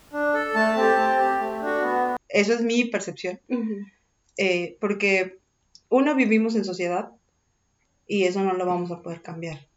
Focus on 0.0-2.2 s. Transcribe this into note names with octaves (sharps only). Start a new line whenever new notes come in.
D4
A4
A3 A5
C4 G4
C4
G4
A3
D4 F#4
B3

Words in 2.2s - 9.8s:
Eso es mi percepción. Eh, porque uno vivimos en sociedad y eso no lo vamos a poder cambiar.